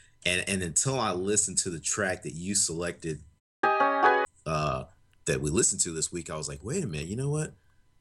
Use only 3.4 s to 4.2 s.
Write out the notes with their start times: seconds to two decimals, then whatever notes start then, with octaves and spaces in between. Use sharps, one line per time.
3.63 G4 D#5 G#5
3.80 C#4
4.03 F#4 G#4 B4 G#5